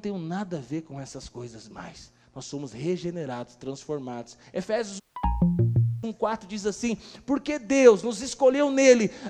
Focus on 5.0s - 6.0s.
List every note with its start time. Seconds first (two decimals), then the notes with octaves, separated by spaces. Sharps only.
5.16 B5
5.23 A#1 G#5 A#5
5.42 F3
5.59 A#2
5.76 A#2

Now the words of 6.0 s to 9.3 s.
1:4 diz assim: "Porque Deus nos escolheu nele